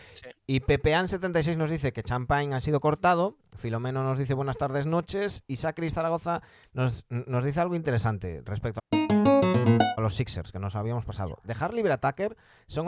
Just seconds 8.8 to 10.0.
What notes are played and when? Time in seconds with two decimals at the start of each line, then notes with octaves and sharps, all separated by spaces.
8.93 D#4
9.10 G#3
9.25 C#4
9.42 F#3
9.54 B2
9.66 A#2
9.80 F#5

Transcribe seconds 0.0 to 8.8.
Sí. Y Pepean76 nos dice que Champagne ha sido cortado. Filomeno nos dice buenas tardes, noches. Y Sacris Zaragoza nos, nos dice algo interesante respecto